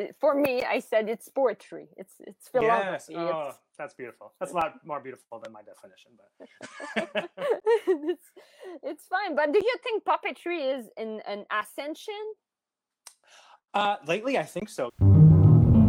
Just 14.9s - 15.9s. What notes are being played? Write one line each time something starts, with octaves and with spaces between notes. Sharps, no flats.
G2
D#3
F#2
A#2
E1
A3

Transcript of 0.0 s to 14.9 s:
for me. I said it's poetry. It's it's Yes. philosophy. Oh, It's that's beautiful. That's a lot more beautiful than my definition, but it's, it's fine. But do you think puppetry is in an ascension? Uh, lately, I think so.